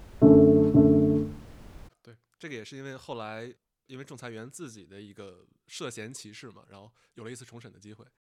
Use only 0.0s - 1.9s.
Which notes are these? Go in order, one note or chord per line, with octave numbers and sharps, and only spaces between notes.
F#2 D3 A3
F#2 D3 A3